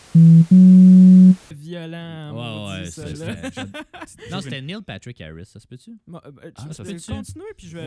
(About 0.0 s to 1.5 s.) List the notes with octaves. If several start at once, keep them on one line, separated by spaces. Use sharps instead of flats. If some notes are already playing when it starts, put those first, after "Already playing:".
E3
F#3